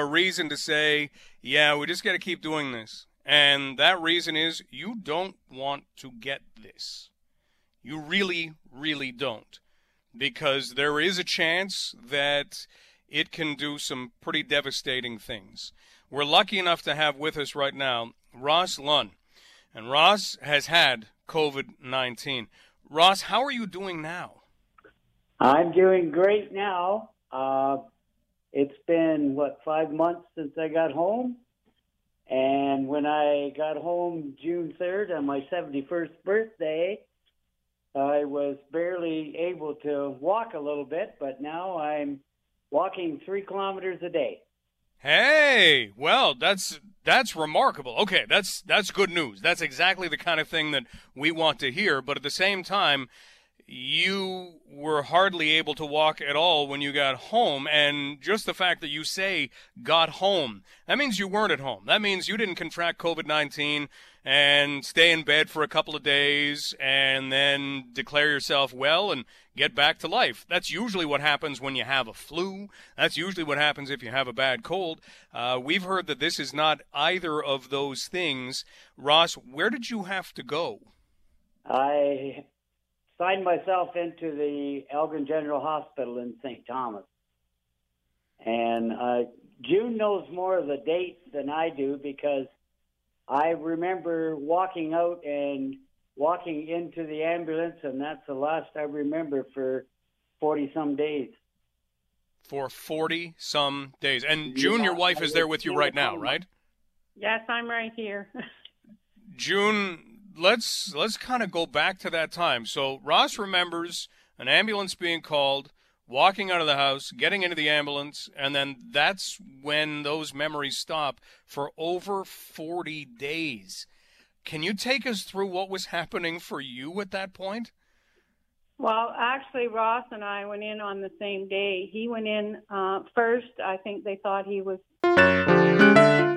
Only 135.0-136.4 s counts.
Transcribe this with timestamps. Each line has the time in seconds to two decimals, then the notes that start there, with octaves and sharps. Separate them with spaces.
135.04 F4
135.17 F#2 C#5 F#6 A6 E7
135.46 D3 F3 G4
135.79 G#3 C#4 G4 F#6 D7
135.95 D3 E5
136.19 F4